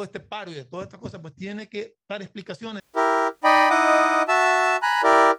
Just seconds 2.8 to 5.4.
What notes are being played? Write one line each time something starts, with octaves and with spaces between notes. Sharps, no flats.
E4 G4 A#4
D#4 D5 D#5 G5 B5
D#4 E4 D#5 F#5 D6 D#6
F#4 E5 A5 E6
G#5 A#5 B5 F#6
E4 G4 A#4 D5